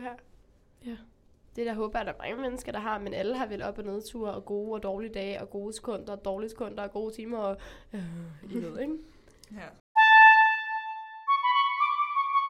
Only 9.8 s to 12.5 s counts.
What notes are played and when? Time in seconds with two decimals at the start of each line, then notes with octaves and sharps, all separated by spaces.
9.96 A5
11.28 C#6
11.43 B5
11.54 C#6
11.80 D6
11.98 D6
12.15 C#6
12.33 C#6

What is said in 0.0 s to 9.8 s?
her. Ja. Det der håber jeg, at der er mange mennesker, der har, men alle har vel op- og nedture, og gode og dårlige dage, og gode sekunder, og dårlige sekunder, og gode timer, og øh, I ved, ikke? Ja.